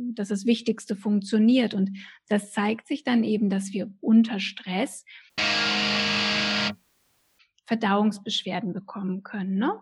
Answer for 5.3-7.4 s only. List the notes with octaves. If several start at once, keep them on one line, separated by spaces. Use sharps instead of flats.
G#2 A#3